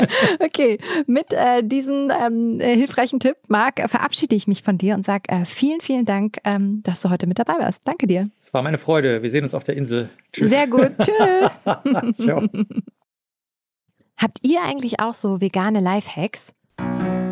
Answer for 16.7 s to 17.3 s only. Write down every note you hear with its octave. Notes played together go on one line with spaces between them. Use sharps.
B1
F#3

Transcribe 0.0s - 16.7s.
Okay, mit äh, diesem ähm, äh, hilfreichen Tipp, Marc, äh, verabschiede ich mich von dir und sage äh, vielen, vielen Dank, ähm, dass du heute mit dabei warst. Danke dir. Es war meine Freude. Wir sehen uns auf der Insel. Tschüss. Sehr gut. Tschüss. Ciao. Habt ihr eigentlich auch so vegane Lifehacks?